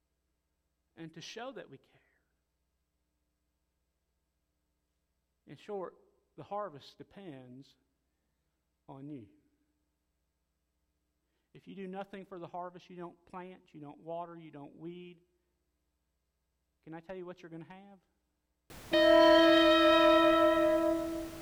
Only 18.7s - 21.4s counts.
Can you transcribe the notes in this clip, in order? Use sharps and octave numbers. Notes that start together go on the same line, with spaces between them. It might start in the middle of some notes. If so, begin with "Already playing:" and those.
E4 D#5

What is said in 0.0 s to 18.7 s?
and to show that we care. In short, the harvest depends on you. If you do nothing for the harvest, you don't plant, you don't water, you don't weed, can I tell you what you're going to have?